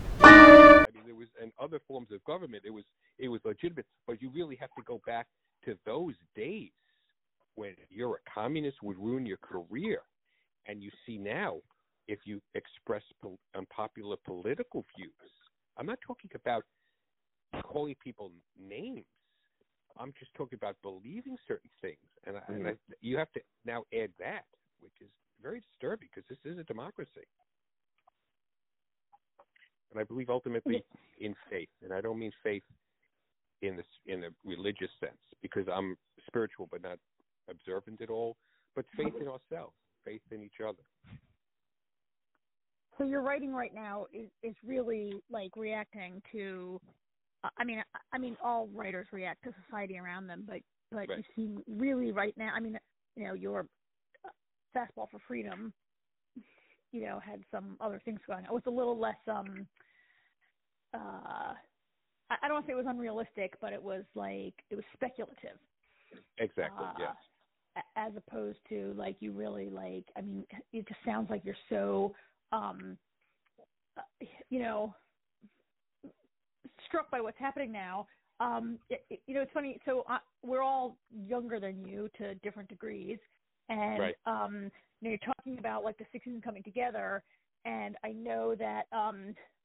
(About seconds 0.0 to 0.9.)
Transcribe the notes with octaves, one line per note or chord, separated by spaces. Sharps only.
D4 D#4 D5 D6 F#6 A6 A#6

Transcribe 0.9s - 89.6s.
I mean, there was and other forms of government. It was it was legitimate, but you really have to go back to those days when you're a communist would ruin your career, and you see now if you express po- unpopular um, political views. I'm not talking about calling people names. I'm just talking about believing certain things, and, I, and I, mm-hmm. you have to now add that, which is very disturbing because this is a democracy. And I believe ultimately in faith, and I don't mean faith in the in a religious sense because I'm spiritual but not observant at all, but faith in ourselves, faith in each other. So your writing right now is is really like reacting to. I mean, I mean, all writers react to society around them, but but Right. you seem really right now. I mean, you know, your uh, fastball for freedom, you know, had some other things going. on. It was a little less. um uh I don't want to say it was unrealistic, but it was like it was speculative. Exactly. uh, yes. a- as opposed to like you really like i mean it just sounds like you're so um uh, you know struck by what's happening now um it, it- you know it's funny so uh, we're all younger than you to different degrees and Right. um you know, you're talking about like the six seasons coming together and i know that um